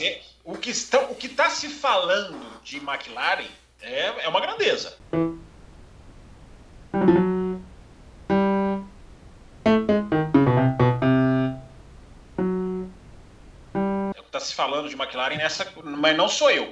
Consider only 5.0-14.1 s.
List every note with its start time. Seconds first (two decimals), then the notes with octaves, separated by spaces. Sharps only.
5.13 E3
6.94 G3
7.01 F#3
7.08 F3
7.16 F#3
8.30 G3
9.66 A3
9.89 G#3
10.12 D#3
10.34 C#3
10.47 B2
10.57 C3
10.80 B2
11.02 C3
12.38 F#3
13.75 G3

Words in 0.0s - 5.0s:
ser. O que está se falando de McLaren é, é uma grandeza.